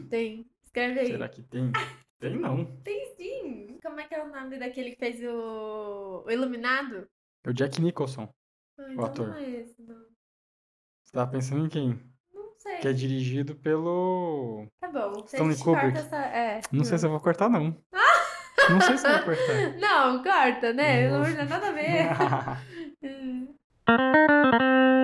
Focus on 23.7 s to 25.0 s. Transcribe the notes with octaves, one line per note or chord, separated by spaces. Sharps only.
A#3
C4
D#4
D4
C4
A#3
C4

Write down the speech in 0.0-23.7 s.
Tem. Escreve aí. Será que tem? Tem não. Tem sim. Como é que é o nome daquele que fez o, o Iluminado? É o Jack Nicholson. Ah, então ator. não é esse, não. Você tava pensando em quem? Sei. Que é dirigido pelo. Tá bom. Se Stanley Kubrick. essa... É. Não sei se eu vou cortar, não. não sei se eu vou cortar. Não, corta, né? Não. Não tem nada a ver. Hum.